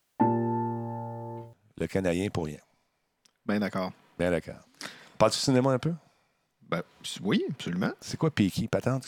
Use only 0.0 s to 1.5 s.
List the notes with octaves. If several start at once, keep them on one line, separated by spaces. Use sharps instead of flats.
A#2 G4 A5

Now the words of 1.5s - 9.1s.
le canadien pour rien. Ben d'accord. Bien d'accord. Parles-tu cinéma un peu? Ben, oui, absolument. C'est quoi Peaky, patente?